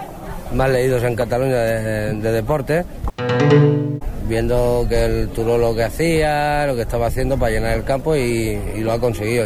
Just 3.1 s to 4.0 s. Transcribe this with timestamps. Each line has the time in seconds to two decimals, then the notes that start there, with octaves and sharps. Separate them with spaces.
3.18 B2
3.29 B2
3.40 D3
3.50 D3